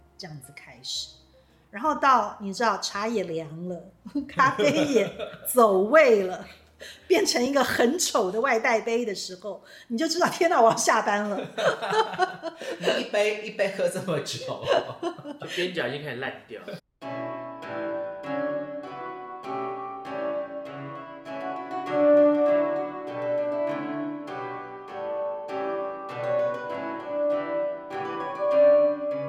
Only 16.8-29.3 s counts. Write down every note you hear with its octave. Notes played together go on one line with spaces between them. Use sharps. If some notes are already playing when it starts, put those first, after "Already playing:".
B2 A3 C#4 E4
A2 E3 G3
D3 F#3 C#4
E3 B3 F#4
B2 A3 C#4 G4
A2 E3 G3 C#4
C#3 E3 B3 C#4
E4
E3 A3 C#4 E4
F#4
E4
F#4
D3 F#3 C#4 D4
D4
F#4
D3 F#3 B3 E4
F#4
B2 G3 B3 A4
A4
D4
E4
D3 A3 C#4
B2 F#3 B3 G4
A2 G3 B3 A4
A2 E3 G3 C#4 G4
B2 G3 B3 A4
C#5
B4
B4
A2 F#3 C#4 E4
D4
E3 G3 B3 E4
A2 E3 B3 G4
B4
C#5
D5
D3 G3 C#4 D5
C#3 B4